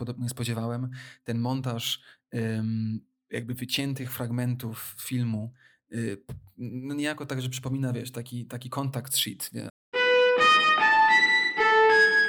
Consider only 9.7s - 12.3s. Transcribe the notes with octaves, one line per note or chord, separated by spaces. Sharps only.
B4
D#5
A5
B6
A4
G#6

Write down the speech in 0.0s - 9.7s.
nie spodziewałem. Ten montaż jakby wyciętych fragmentów filmu no niejako tak, że przypomina, wiesz, taki, taki kontakt sheet, nie?